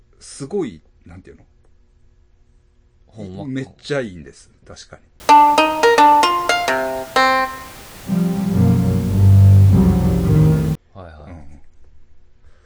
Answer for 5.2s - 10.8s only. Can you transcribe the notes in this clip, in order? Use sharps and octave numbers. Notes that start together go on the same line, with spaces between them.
D4
D#4
A#4
D4
F4
F5
C3
C4
C3 F3 G3
B1 F#2 F3 A#3
G1 G2
F#1 C2 F2 C3 F#3 G3
A1 F2 A2 D#3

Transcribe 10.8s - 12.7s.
はいはい。うん